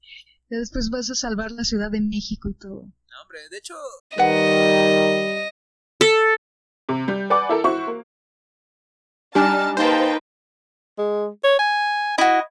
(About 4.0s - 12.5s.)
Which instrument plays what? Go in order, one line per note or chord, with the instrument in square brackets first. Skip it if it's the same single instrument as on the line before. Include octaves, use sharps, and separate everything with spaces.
[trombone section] D#3 [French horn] G3 [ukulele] B4 F#5 [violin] D#5
[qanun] A4
[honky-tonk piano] C3
G3 G6
B4 D5 F#5 G#5 D6
E4 A4 A#4
E4 F#4 C5 C#6
A#3
[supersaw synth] G3 D4 [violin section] D#4 A5 [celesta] G4 G#5 [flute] F6
[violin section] A#3 B4 G5 [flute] D#4 [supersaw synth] C5 A5
[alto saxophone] G#3
C#5
G#5
[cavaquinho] E4 F#4 [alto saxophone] D#5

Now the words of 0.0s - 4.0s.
Ya después vas a salvar la Ciudad de México y todo. No, hombre, de hecho,